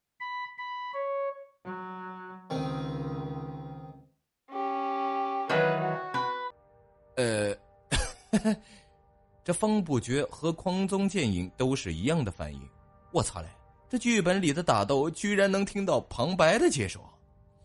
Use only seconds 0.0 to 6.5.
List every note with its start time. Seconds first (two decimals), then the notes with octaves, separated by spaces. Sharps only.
0.20 B5
0.58 B5
0.94 C#5
1.65 F#3
2.50 C#2 D#3 C4
4.51 C#4 G4
5.50 D#3 E3 F#3 B4
5.80 F#4
6.14 B4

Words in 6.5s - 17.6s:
呃。这风不绝和狂宗剑影都是一样的反应。我操嘞！这剧本里的打斗居然能听到旁白的解说。